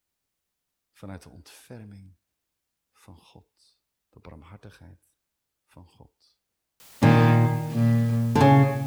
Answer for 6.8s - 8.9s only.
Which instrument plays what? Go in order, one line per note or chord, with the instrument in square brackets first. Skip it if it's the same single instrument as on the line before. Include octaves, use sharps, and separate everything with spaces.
[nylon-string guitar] A#2 [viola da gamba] D#3
[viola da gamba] A#2
[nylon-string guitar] D3
C#3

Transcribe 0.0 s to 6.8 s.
vanuit de ontferming van God, de barmhartigheid van God.